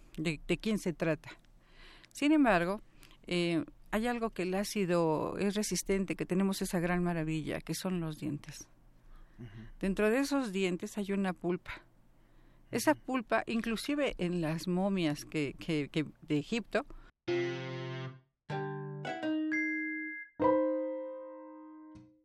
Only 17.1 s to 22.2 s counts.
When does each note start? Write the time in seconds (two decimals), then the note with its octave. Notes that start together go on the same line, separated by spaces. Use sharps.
17.28 C3 F3
18.50 D3 G3
19.05 E4 E5 F#5
19.23 D#4
19.52 G#6 C7
20.40 D#4 C5 B5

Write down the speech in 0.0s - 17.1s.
De, de, quién se trata. Sin embargo, eh, hay algo que el ácido es resistente, que tenemos esa gran maravilla, que son los dientes. Uh -huh. Dentro de esos dientes hay una pulpa. Esa pulpa, inclusive en las momias que, que, que de Egipto,